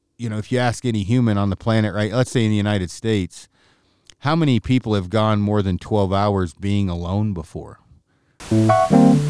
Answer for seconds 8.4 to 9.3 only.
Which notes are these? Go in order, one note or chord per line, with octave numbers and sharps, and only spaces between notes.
A2
E5 F#5 C#6
D#3 G3 A#3 C4
D3